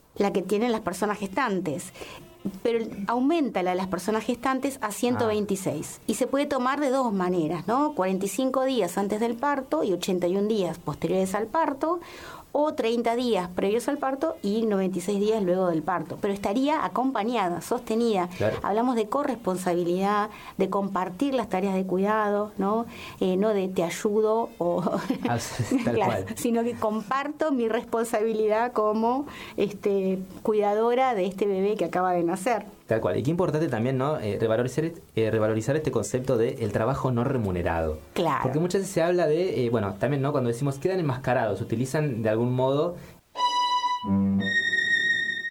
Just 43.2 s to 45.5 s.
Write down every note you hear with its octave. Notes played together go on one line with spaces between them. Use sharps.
B5
G2
A#6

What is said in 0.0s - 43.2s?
la que tienen las personas gestantes. Pero aumenta la de las personas gestantes a 126. Ah. Y se puede tomar de dos maneras, ¿no? 45 días antes del parto y 81 días posteriores al parto o 30 días previos al parto y 96 días luego del parto, pero estaría acompañada, sostenida. Hablamos de corresponsabilidad, de compartir las tareas de cuidado, ¿no? Eh, no de te ayudo o ah, sino que comparto mi responsabilidad como este cuidadora de este bebé que acaba de nacer. Tal cual. Y qué importante también, ¿no? Eh, revalorizar, eh, revalorizar este concepto de el trabajo no remunerado. Claro. Porque muchas veces se habla de, eh, bueno, también, ¿no? Cuando decimos quedan enmascarados, utilizan de algún modo